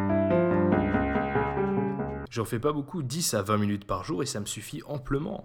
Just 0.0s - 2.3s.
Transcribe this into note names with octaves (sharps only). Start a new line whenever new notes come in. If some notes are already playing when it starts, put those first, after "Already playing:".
Already playing: G2
E4
F3
G2
C#2
C#2
C#2
C#3
G3
C#3
C#2